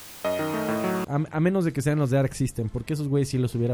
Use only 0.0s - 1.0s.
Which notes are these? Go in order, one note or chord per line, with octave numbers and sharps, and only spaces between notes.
F#2 D#5
D#3
A3
A2
F#3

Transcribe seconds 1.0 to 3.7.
A, menos de que sean los de Arc System, porque esos güeyes sí los hubiera